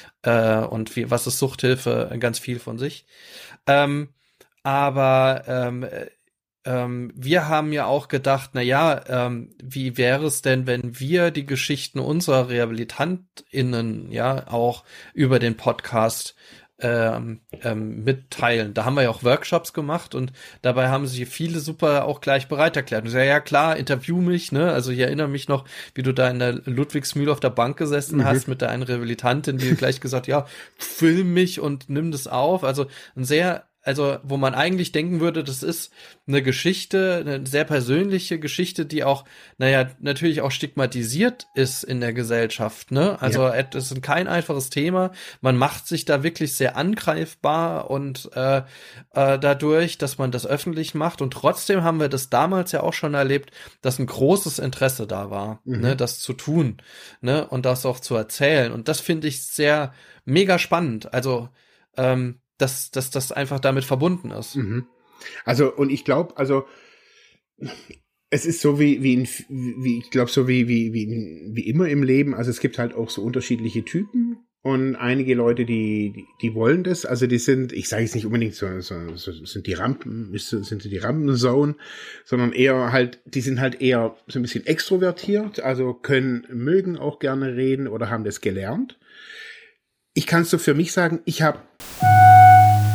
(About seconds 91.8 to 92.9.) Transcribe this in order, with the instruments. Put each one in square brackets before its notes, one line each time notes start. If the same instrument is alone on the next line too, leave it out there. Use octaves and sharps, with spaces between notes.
[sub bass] G#2 [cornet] F#5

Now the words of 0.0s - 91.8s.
äh, und wie, was ist Suchthilfe, ganz viel von sich. Ähm, aber ähm, äh, ähm, wir haben ja auch gedacht, na ja, ähm, wie wäre es denn, wenn wir die Geschichten unserer RehabilitantInnen ja auch über den Podcast ähm, ähm, mitteilen. Da haben wir ja auch Workshops gemacht und dabei haben sie viele super auch gleich bereit erklärt. Und ja, ja klar, interview mich, ne? Also ich erinnere mich noch, wie du da in der Ludwigsmühle auf der Bank gesessen mhm. hast mit der einen Rehabilitantin, die gleich gesagt, ja, film mich und nimm das auf. Also ein sehr also wo man eigentlich denken würde, das ist eine Geschichte, eine sehr persönliche Geschichte, die auch, naja, natürlich auch stigmatisiert ist in der Gesellschaft, ne? Also ja. es ist kein einfaches Thema. Man macht sich da wirklich sehr angreifbar und äh, äh, dadurch, dass man das öffentlich macht. Und trotzdem haben wir das damals ja auch schon erlebt, dass ein großes Interesse da war, mhm. ne, das zu tun, ne, und das auch zu erzählen. Und das finde ich sehr mega spannend. Also ähm, dass, dass das einfach damit verbunden ist. Mhm. Also, und ich glaube, also es ist so wie, wie, in, wie ich glaube, so wie, wie, wie, wie immer im Leben. Also es gibt halt auch so unterschiedliche Typen und einige Leute, die, die, die wollen das. Also die sind, ich sage jetzt nicht unbedingt so, so, so sind die Rampen, sind die Rampenzone, sondern eher halt, die sind halt eher so ein bisschen extrovertiert, also können, mögen auch gerne reden oder haben das gelernt. Ich kann es so für mich sagen, ich habe